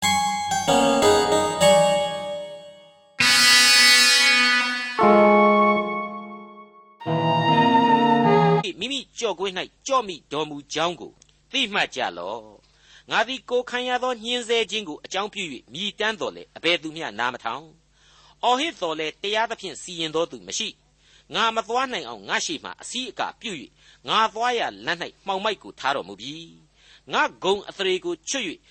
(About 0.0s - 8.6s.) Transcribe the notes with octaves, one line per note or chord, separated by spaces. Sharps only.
G#5 C6 C#6
G5
A#3 B3 C#4
D#4 G#4 B4
D#4
D5 G#5 A#5 C#6
B3 C#4
G#3 F4 A4 C#6
A#2 D#3 E3 F5 A#5
A#3 C4 F4 D#5
D3
E3 G#4 C#5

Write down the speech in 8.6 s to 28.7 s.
မိမိကြော့ကွင်း၌ကြော့မိတော်မူကြောင်းကိုသိမှတ်ကြလော့ငါသည်ကိုခံရသောညှင်းဆဲခြင်းကိုအကြောင်းပြု၍မြည်တမ်းတော်လေအဘယ်သူမျှနားမထောင်အော်ဟစ်တော်လေတရားသဖြင့်စီရင်တော်သူမရှိငါမသွားနိုင်အောင်ငါရှိမှအစည်းအကာပြု၍ငါသွားရလမ်း၌မှောင်မိုက်ကိုထားတော်မူပြီငါဂုံအသရေကိုချွတ်၍